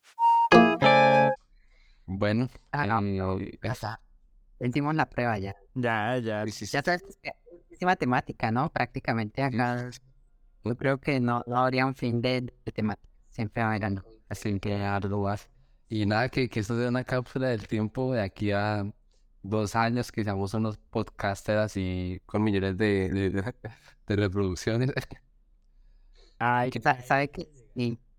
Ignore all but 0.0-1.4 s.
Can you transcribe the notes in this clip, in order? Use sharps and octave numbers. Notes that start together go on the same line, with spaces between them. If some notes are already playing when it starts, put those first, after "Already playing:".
A#5
F3 A#3 E4 G#4
C#3 A3 C5 D5 G#5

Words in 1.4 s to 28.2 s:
Bueno, Ah, no, eh, Hicimos la prueba ya. Ya, ya. sí, sí, sí. Ya sabes que es muchísima temática, ¿no? Prácticamente acá. Yo creo que no, no habría un fin de, de temática. Siempre va a haber algo. Así que más. Y nada, que, que esto sea una cápsula del tiempo de aquí a dos años, que seamos unos podcasters así con millones de, de, de reproducciones. Ay, Sa- ¿Sabe qué? Sí,